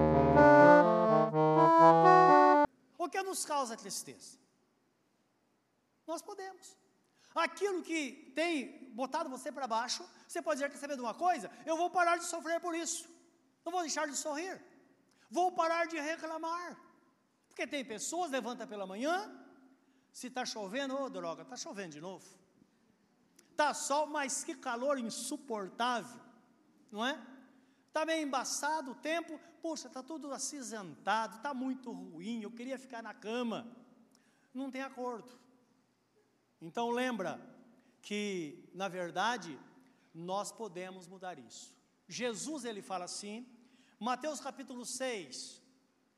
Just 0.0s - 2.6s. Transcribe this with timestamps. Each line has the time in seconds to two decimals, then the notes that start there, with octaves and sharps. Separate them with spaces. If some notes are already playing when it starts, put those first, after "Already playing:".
Already playing: D#2
0.10 C#3
0.35 D4
0.59 F3
0.83 A3
1.08 D#3
1.31 D#3
1.56 E4
1.80 E3
2.03 F#4
2.28 D4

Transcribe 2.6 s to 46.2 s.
O que nos causa tristeza? Nós podemos. Aquilo que tem botado você para baixo, você pode dizer: quer saber de uma coisa? Eu vou parar de sofrer por isso. Não vou deixar de sorrir. Vou parar de reclamar. Porque tem pessoas, levanta pela manhã, se está chovendo, ô oh, droga, está chovendo de novo. Está sol, mas que calor insuportável não é? Está meio embaçado o tempo, poxa, está tudo acinzentado, está muito ruim, eu queria ficar na cama. Não tem acordo. Então lembra que, na verdade, nós podemos mudar isso. Jesus ele fala assim, Mateus capítulo 6,